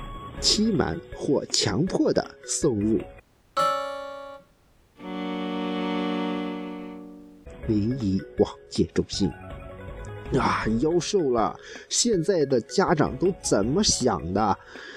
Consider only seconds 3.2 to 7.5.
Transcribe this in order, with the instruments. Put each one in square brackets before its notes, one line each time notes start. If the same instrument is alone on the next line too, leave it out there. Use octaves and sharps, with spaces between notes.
[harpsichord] C#4 D5 [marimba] E6
[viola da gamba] F#3 A#3 D4